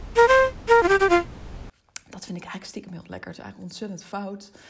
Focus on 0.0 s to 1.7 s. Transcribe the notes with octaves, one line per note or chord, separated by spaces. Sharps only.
A#4
C5
A#4
F4
G4
G4
F4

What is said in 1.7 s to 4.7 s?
Dat vind ik eigenlijk stiekem heel lekker. Het is eigenlijk ontzettend fout.